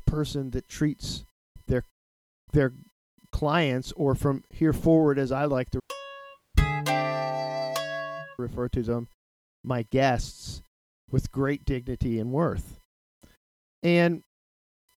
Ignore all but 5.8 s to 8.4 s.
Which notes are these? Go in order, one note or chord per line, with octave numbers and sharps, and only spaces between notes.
C#5
D3 G#4 E5
C4 D4 G4 E5
C#5